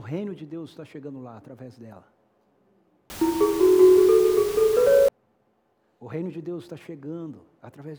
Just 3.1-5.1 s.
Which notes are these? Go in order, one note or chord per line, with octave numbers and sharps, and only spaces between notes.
E4
G#4
F#4
F#4
G#4
A4
G#4
A4
B4
C#5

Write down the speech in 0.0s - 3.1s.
reino de Deus está chegando lá através dela.